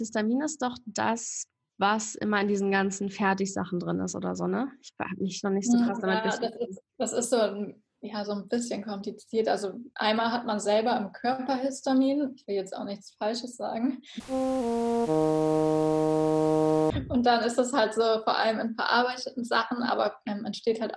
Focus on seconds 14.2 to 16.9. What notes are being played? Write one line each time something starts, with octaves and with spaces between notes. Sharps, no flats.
C4
A#3
D#3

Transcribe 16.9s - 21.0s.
und dann ist das halt so vor allem in verarbeiteten Sachen, aber ähm, entsteht halt